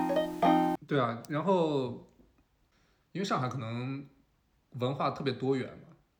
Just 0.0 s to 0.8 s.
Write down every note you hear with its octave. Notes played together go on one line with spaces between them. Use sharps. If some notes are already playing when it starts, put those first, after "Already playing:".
Already playing: F3 C4 D#4
C#5
D#5
F3 C4 D#4 F5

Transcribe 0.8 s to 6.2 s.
对啊，然后因为上海可能文化特别多元嘛，